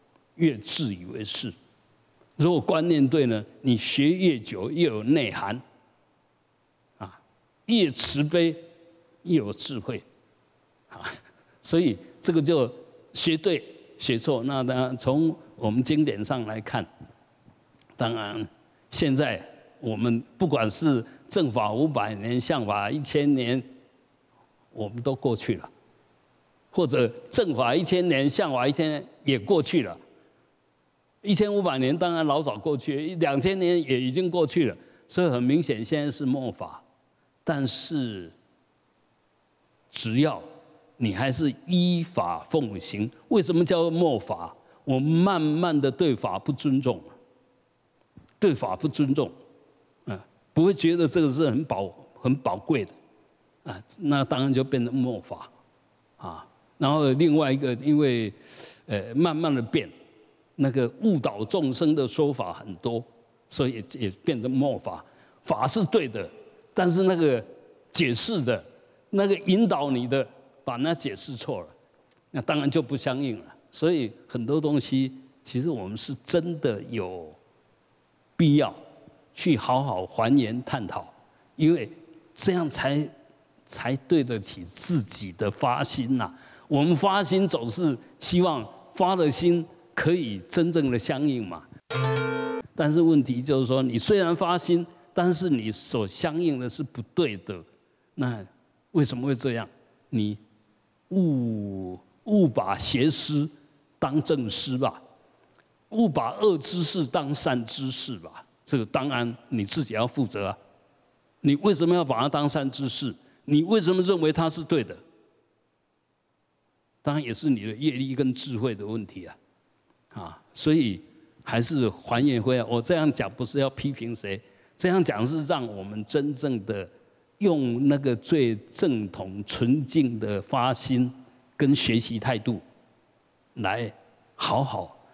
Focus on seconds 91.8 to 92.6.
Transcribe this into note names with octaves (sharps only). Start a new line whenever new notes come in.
C3 D#3 A3 A#4
A4
A#4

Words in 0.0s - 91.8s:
越自以为是；如果观念对呢，你学越久越有内涵，啊，越慈悲越有智慧，啊，所以这个就学对学错。那当然从我们经典上来看，当然，现在我们不管是正法五百年、相法一千年，我们都过去了；或者正法一千年、相法一千年也过去了。一千五百年当然老早过去，两千年也已经过去了。所以很明显，现在是末法。但是，只要你还是依法奉行，为什么叫末法？我慢慢的对法不尊重，对法不尊重，啊，不会觉得这个是很宝很宝贵的，啊，那当然就变成末法，啊，然后另外一个因为，呃，慢慢的变，那个误导众生的说法很多，所以也变成末法，法是对的，但是那个解释的，那个引导你的，把那解释错了，那当然就不相应了。所以很多东西，其实我们是真的有必要去好好还原探讨，因为这样才才对得起自己的发心呐。我们发心总是希望发的心可以真正的相应嘛。